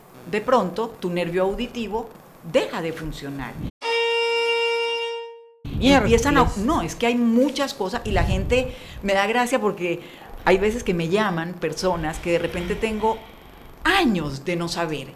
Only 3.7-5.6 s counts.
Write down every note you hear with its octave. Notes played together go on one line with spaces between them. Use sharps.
A#4 F7